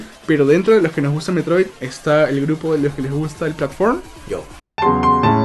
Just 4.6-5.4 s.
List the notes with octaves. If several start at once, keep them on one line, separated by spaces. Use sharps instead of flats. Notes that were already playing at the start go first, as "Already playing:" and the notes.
A5
E2 C#3 F#3 C6
C6
A2 G#3 C#4 E4 A5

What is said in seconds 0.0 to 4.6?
Pero dentro de los que nos gusta Metroid está el grupo de los que les gusta el platform Yo.